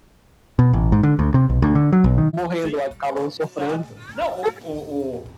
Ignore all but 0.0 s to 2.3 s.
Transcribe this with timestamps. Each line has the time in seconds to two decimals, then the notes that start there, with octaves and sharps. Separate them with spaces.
0.59 B2
0.73 A1
0.92 G#2
1.03 D3
1.19 D2
1.34 C3
1.50 B1
1.62 D2
1.75 D3
1.93 F#3
2.04 B1
2.18 D#3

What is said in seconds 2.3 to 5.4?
morrendo Sim. lá de calor sofrendo. Não, o, o, o,